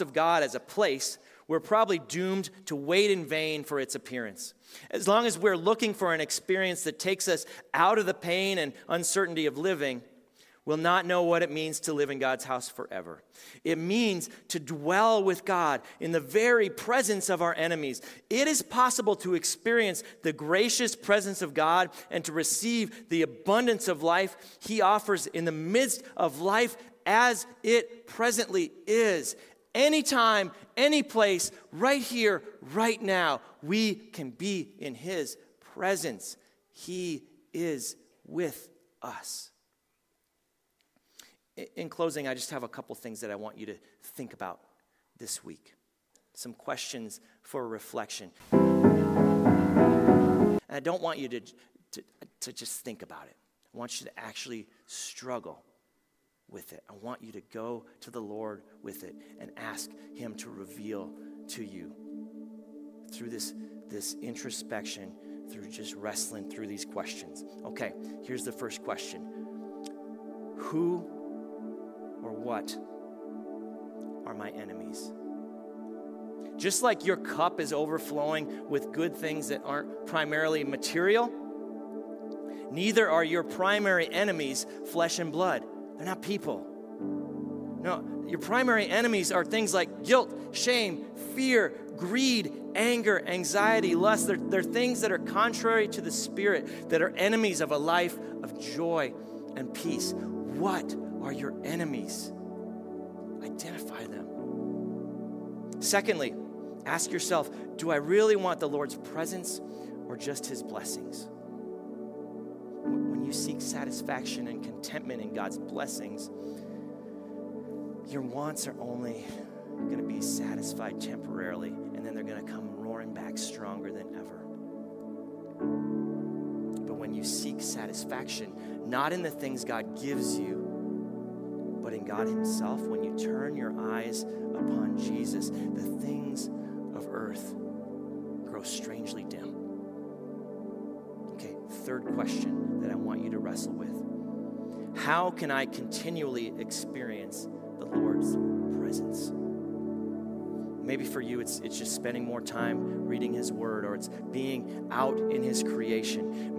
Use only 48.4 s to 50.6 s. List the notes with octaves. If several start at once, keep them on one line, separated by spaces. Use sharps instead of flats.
G2 E3 G3 C4 E4
F#2 D#3 G#3
G#2 E3 G#3 C#4
G1 F2 D3
A#1 A#2 G3 B3 E4
G#1 F#2 D3 F#3 B3
D3 F3 G#3